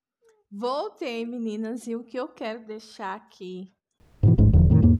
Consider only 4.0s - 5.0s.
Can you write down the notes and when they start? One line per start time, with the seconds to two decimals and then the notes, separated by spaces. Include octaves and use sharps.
4.23 G#2 B2 E3
4.38 D1 A1 G#2 G#3
4.53 E1 E2 D3 F3
4.70 F2 A2 D#3
4.82 E2 G#2 A#3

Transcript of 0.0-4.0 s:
Voltei, meninas, e o que eu quero deixar aqui